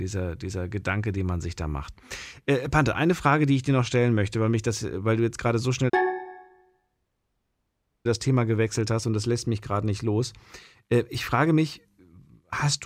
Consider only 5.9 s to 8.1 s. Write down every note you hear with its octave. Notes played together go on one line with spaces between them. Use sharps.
F#4 G#5 A5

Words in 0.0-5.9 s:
dieser, dieser Gedanke, den man sich da macht. Äh, Pante, eine Frage, die ich dir noch stellen möchte, weil mich das, weil du jetzt gerade so schnell